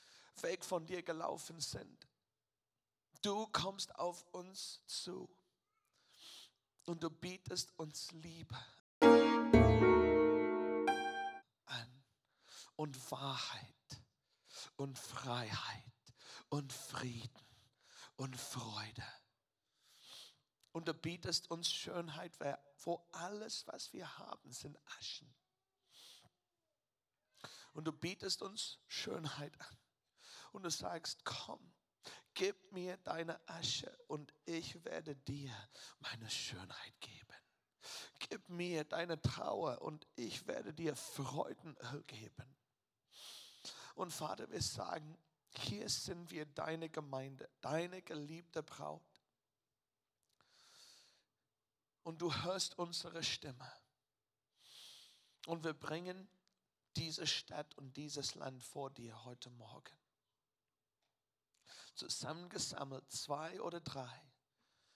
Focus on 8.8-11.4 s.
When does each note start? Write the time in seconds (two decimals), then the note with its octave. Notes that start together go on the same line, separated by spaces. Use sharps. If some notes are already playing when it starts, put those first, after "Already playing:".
9.02 A#3 C#4 D#4 A#4
9.53 D#2 A2 A3 A#3
9.80 D#4 F#4 A#4
10.87 G5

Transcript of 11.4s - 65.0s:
an und Wahrheit und Freiheit und Frieden und Freude. Und du bietest uns Schönheit, wo alles, was wir haben, sind Aschen. Und du bietest uns Schönheit an und du sagst, komm, gib mir deine Asche und ich werde dir meine Schönheit geben. Gib mir deine Trauer und ich werde dir Freudenöl geben. Und Vater, wir sagen, hier sind wir deine Gemeinde, deine geliebte Braut. Und du hörst unsere Stimme. Und wir bringen diese Stadt und dieses Land vor dir heute Morgen zusammengesammelt, zwei oder drei.